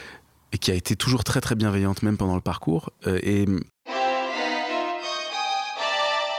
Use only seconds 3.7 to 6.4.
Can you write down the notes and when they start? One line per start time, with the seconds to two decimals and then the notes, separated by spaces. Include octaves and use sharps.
3.87 C4 E4 F4 G4 E5
4.30 B3 D#4 F5 F#5 B6
4.65 D#4 F4 E5
5.02 D#5 C#6 D#6 G6
5.32 G5 G#5 D#6
5.77 D5 E5 G5 A5 A#5 D6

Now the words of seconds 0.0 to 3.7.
Et qui a été toujours très très bienveillante, même pendant le parcours. Euh, et